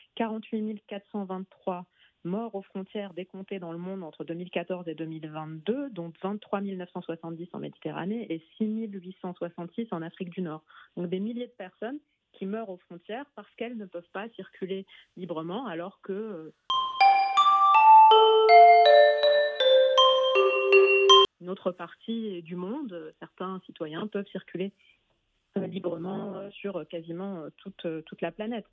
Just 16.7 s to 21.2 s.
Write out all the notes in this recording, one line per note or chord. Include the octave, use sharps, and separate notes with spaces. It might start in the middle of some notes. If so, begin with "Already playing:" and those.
Already playing: C6
G5
D6
A5
A4
F5
D5
D5
C5
C6
G4
G4
C6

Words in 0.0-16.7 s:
48 423 morts aux frontières décomptés dans le monde entre 2014 et 2022, dont 23 970 en Méditerranée et 6 866 en Afrique du Nord. Donc des milliers de personnes qui meurent aux frontières parce qu'elles ne peuvent pas circuler librement, alors que euh,